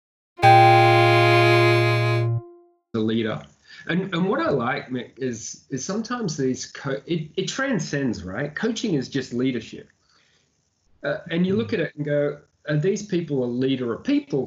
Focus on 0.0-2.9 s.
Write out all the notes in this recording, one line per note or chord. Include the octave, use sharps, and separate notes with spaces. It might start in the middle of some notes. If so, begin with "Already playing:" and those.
A#2 G#3 F4 G5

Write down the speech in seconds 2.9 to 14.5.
a leader. And and what I like Mick, is is sometimes these co- it, it transcends right. Coaching is just leadership, uh, and you look at it and go, are these people a leader of people?